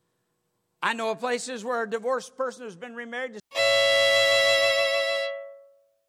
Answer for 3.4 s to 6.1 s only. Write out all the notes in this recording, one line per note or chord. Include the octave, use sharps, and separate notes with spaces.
C#5 E5